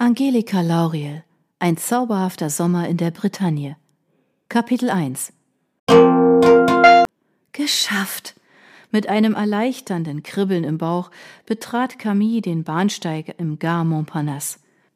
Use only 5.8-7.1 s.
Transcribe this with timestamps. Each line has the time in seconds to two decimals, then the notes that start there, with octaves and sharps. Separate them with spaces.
5.88 F3 A#3 C4
6.42 F4 A#4
6.68 F4
6.84 F5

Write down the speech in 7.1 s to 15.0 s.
Geschafft! Mit einem erleichternden Kribbeln im Bauch betrat Camille den Bahnsteig im Gare Montparnasse.